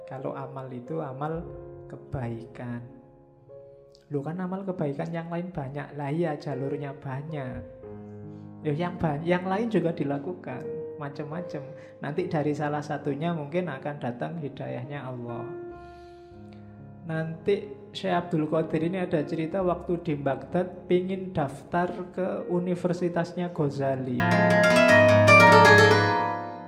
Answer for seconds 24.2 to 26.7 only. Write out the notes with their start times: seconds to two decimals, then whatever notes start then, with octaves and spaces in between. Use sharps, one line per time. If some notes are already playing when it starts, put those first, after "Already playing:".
Already playing: A2 F3 B3
24.31 G#3
24.50 G#3
24.63 F5
24.70 B3
24.76 E5
24.88 G#2 D#5
25.08 G#2
25.27 F3 D5
25.40 A#4
25.47 G#2
25.52 A4
25.65 G#2 G#4
25.78 A4
25.84 A#3
25.91 B4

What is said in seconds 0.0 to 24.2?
Kalau amal itu amal kebaikan. Lu kan amal kebaikan yang lain banyak. Lah iya jalurnya banyak. Ya yang yang lain juga dilakukan macam-macam. Nanti dari salah satunya mungkin akan datang hidayahnya Allah. Nanti Syekh Abdul Qadir ini ada cerita waktu di Baghdad pingin daftar ke universitasnya Ghazali,